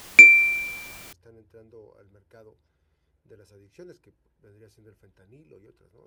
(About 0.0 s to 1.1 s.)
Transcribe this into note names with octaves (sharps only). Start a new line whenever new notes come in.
D7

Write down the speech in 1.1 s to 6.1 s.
están entrando al mercado de las adicciones, que vendría siendo el fentanilo y otras, ¿no?